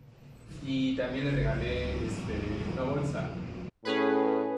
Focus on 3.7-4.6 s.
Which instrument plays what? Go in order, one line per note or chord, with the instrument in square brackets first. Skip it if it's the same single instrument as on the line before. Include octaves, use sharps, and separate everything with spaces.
[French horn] A2 [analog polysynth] C#4 G#4 B4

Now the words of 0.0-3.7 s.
y también le regalé este, una bolsa.